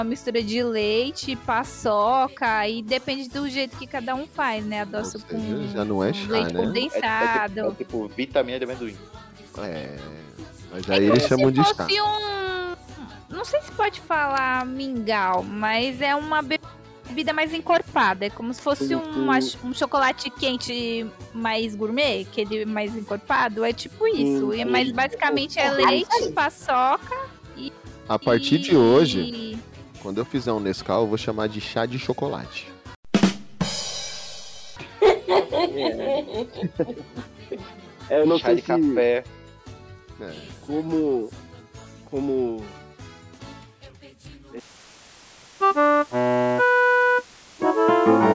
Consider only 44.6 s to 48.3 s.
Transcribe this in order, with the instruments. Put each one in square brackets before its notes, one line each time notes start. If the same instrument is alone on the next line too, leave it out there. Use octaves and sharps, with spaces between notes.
[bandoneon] G4
D4
B2
B4
[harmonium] D#4 E4 F#4 [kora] C#5
[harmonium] E4 A4
[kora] F4
[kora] A2 A3 C#4 [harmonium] C4
[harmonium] G2 A3 A#5 [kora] G3 E4 F#5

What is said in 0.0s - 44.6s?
mistura de leite, paçoca, e depende do jeito que cada um faz, né? Adoça com já não é chá, leite né? É, é, condensado. tipo, é tipo vitamina de amendoim. É. Mas É aí eles chamam se de chá. um. Não sei se pode falar mingau, mas é uma bebida mais encorpada. É como se fosse um, um chocolate quente mais gourmet, aquele mais encorpado. É tipo isso. E- sim. Mas basicamente é leite, paçoca A partir e... de hoje, quando eu fizer um Nescau, eu vou chamar de chá de chocolate. É, eu não Chá sei de se café. como. Como. É